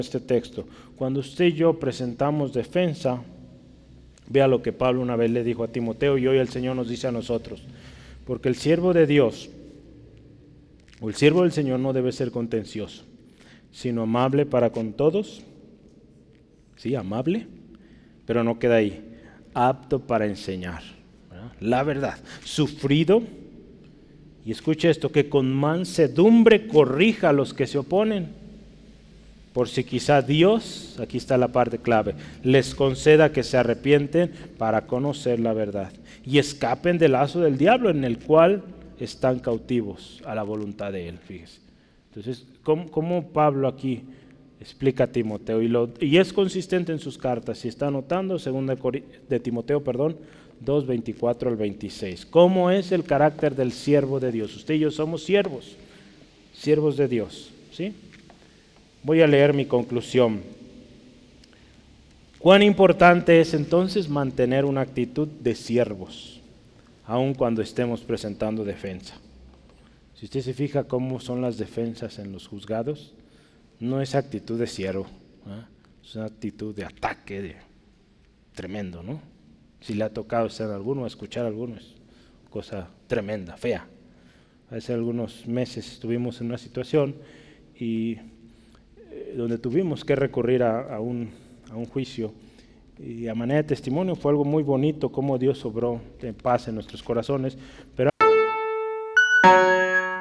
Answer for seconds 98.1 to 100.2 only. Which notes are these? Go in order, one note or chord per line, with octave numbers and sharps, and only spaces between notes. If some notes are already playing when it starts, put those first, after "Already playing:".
A4
F#6
F#3 G#6